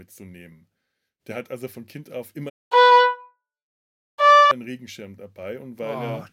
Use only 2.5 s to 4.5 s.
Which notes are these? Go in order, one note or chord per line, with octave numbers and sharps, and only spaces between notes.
B4
D5